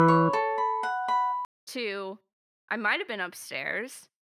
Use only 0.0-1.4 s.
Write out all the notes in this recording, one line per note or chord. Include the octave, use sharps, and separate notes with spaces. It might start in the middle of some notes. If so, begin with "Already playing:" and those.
Already playing: E3 B5
C#5
A4
B5
F#5
B5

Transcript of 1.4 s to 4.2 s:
to I might have been upstairs